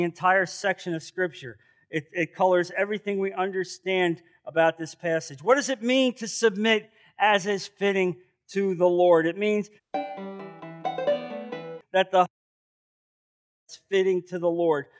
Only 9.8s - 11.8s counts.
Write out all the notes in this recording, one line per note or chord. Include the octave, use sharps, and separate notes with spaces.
D4 G5
G3
E3
E3
E3 F#5
C5
B3 D5
A3
E3 B4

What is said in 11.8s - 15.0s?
that the is fitting to the Lord.